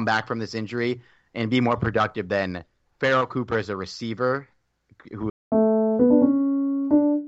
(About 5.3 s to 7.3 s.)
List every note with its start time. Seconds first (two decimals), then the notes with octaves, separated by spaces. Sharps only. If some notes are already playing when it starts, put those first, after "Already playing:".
5.52 A3
5.99 B3
6.10 D4
6.22 C#4
6.91 D4